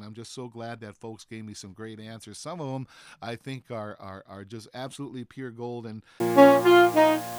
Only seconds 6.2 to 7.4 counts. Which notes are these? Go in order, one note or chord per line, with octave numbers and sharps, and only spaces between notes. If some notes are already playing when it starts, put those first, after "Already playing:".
Already playing: A#2 F3 A#3
C#4
F4
D#4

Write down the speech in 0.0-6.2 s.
I'm just so glad that folks gave me some great answers. Some of them I think are are, are just absolutely pure gold, and